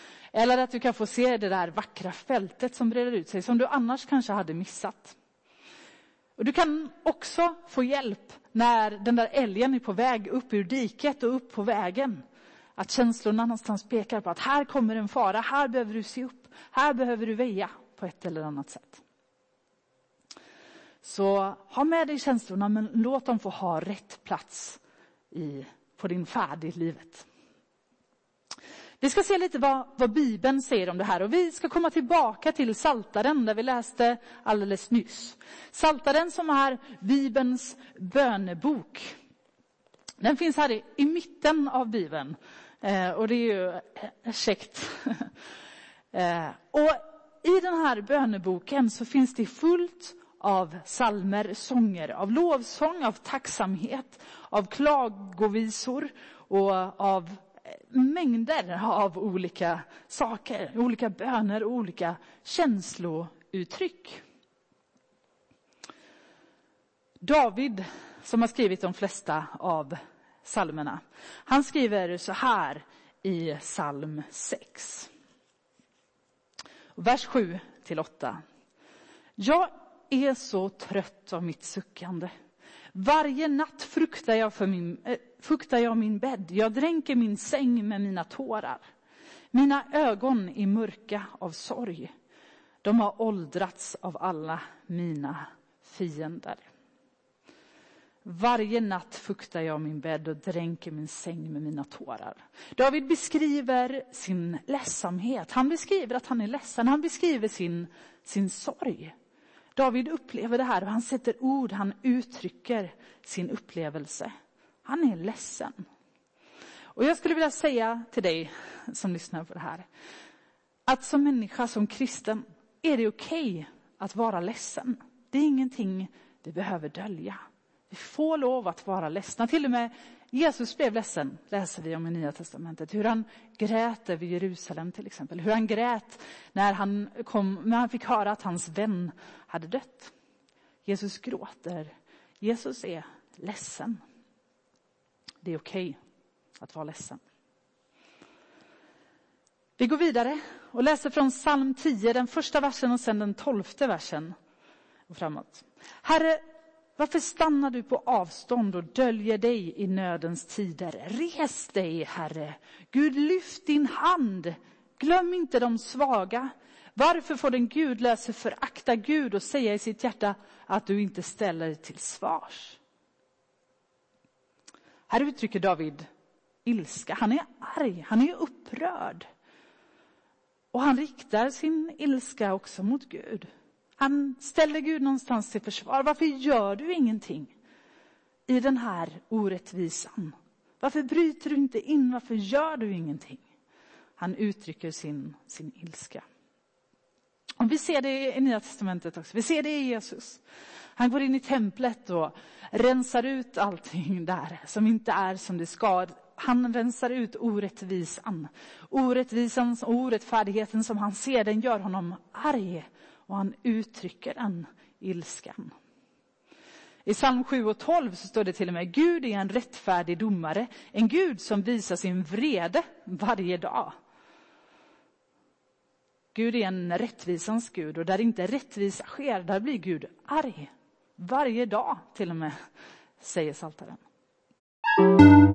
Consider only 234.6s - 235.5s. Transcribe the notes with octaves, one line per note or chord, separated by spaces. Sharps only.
A5 A#5 G#6
F#3 E4 G4
G2 D4 D#4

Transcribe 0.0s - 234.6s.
Eller att du kan få se det där vackra fältet som breder ut sig som du annars kanske hade missat. Och du kan också få hjälp när den där älgen är på väg upp ur diket och upp på vägen. Att känslorna någonstans pekar på att här kommer en fara, här behöver du se upp, här behöver du väja på ett eller annat sätt. Så ha med dig känslorna men låt dem få ha rätt plats i, på din färd i livet. Vi ska se lite vad, vad Bibeln säger om det här och vi ska komma tillbaka till Saltaren där vi läste alldeles nyss. Saltaren som är Bibelns bönebok. Den finns här i, i mitten av Bibeln. Eh, och det är ju eh, käckt. eh, och i den här böneboken så finns det fullt av salmer, sånger, av lovsång, av tacksamhet, av klagovisor och av mängder av olika saker, olika böner och olika känslouttryck. David, som har skrivit de flesta av psalmerna, han skriver så här i psalm 6. Vers 7 till 8. Jag är så trött av mitt suckande. Varje natt fruktar jag, för min, eh, äh, fuktar jag min bädd. Jag dränker min säng med mina tårar. Mina ögon är mörka av sorg. De har åldrats av alla mina fiender. Varje natt fuktar jag min bädd och dränker min säng med mina tårar. David beskriver sin ledsamhet. Han beskriver att han är ledsen. Han beskriver sin, sin sorg. David upplever det här och han sätter ord, han uttrycker sin upplevelse. Han är ledsen. Och jag skulle vilja säga till dig som lyssnar på det här, att som människa, som kristen, är det okej okay att vara ledsen. Det är ingenting vi behöver dölja. Vi får lov att vara ledsna. Till och med Jesus blev ledsen, läser vi om i Nya Testamentet. Hur han grät över Jerusalem till exempel. Hur han grät när han, kom, när han fick höra att hans vän hade dött. Jesus gråter. Jesus är ledsen. Det är okej okay att vara ledsen. Vi går vidare och läser från psalm 10, den första versen och sen den tolfte versen och framåt. Herre, varför stannar du på avstånd och döljer dig i nödens tider? Res dig, Herre. Gud, lyft din hand. Glöm inte de svaga. Varför får den gudlöse förakta Gud och säga i sitt hjärta att du inte ställer dig till svars? Här uttrycker David ilska. Han är arg, han är upprörd. Och han riktar sin ilska också mot Gud. Han ställer Gud någonstans till försvar. Varför gör du ingenting i den här orättvisan? Varför bryter du inte in? Varför gör du ingenting? Han uttrycker sin, sin ilska. Och vi ser det i Nya Testamentet också. Vi ser det i Jesus. Han går in i templet och rensar ut allting där som inte är som det ska. Han rensar ut orättvisan. Orättvisan och orättfärdigheten som han ser, den gör honom arg och han uttrycker den ilskan. I psalm 7 och 12 så står det till och med Gud är en rättfärdig domare, en Gud som visar sin vrede varje dag. Gud är en rättvisans Gud och där inte rättvisa sker, där blir Gud arg. Varje dag till och med, säger Saltaren.